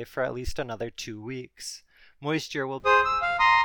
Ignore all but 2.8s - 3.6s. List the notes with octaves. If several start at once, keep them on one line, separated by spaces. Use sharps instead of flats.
G#4 C5 D#6
E6
F5
A#5 C6 D#6